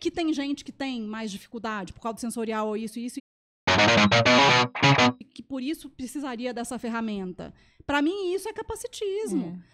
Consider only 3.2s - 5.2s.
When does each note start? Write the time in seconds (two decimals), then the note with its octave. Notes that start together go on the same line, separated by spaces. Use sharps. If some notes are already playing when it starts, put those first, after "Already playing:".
3.68 F#2
3.78 G#2
3.88 A#2
3.97 G#2
4.12 A#2
4.26 B2
4.38 C#3
4.50 B2
4.84 C#3
4.99 B2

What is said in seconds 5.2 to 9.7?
e que por isso precisaria dessa ferramenta. Para mim, isso é capacitismo.